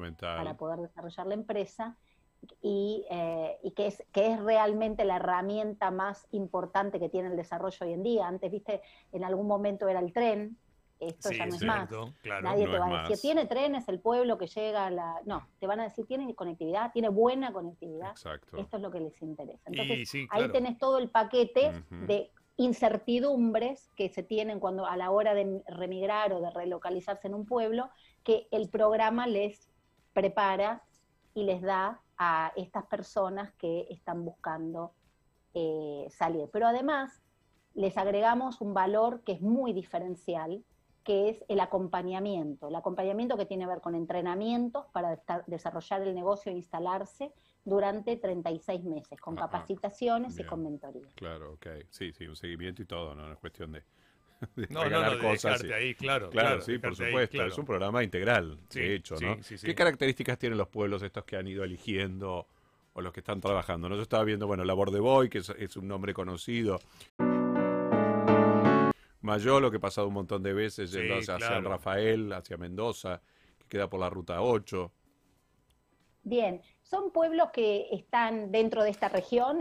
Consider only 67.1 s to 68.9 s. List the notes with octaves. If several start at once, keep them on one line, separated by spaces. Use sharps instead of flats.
B2 F#3 B3 D4
B2 F#3 B3 D4
A2 G#3 D4 A4
A2 G#3 D4 A4
D3 A3 C#4 F#4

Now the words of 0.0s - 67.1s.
para poder desarrollar la empresa. Y, eh, y, que, es, que es realmente la herramienta más importante que tiene el desarrollo hoy en día. Antes, viste, en algún momento era el tren, esto ya no es más. Nadie te va a decir, tiene trenes el pueblo que llega a la... No, te van a decir, tiene conectividad, tiene buena conectividad. Esto es lo que les interesa. Entonces, ahí tenés todo el paquete de incertidumbres que se tienen cuando a la hora de remigrar o de relocalizarse en un pueblo, que el programa les prepara y les da a estas personas que están buscando eh, salir. Pero además les agregamos un valor que es muy diferencial, que es el acompañamiento. El acompañamiento que tiene que ver con entrenamientos para desarrollar el negocio e instalarse durante 36 meses, con capacitaciones y con mentoría. Claro, ok. Sí, sí, un seguimiento y todo, no, es cuestión de, no, no, no, cosas. ahí, claro. Claro, sí, por supuesto. Es un programa integral, de hecho, ¿no? ¿Qué características tienen los pueblos estos que han ido eligiendo o los que están trabajando? ¿no? Yo estaba viendo, bueno, la Boy, que es un nombre conocido.